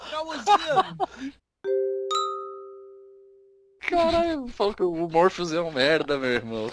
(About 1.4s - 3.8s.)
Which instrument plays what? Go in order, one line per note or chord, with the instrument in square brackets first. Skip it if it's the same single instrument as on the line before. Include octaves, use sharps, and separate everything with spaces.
[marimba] G4 C5
[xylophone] D#6 E6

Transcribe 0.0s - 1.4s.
Caôzinho.